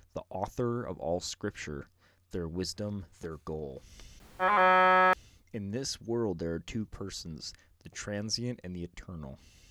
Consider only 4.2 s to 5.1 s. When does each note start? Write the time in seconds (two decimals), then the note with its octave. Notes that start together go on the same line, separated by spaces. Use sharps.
4.40 F#3
4.48 G#3
4.57 F#3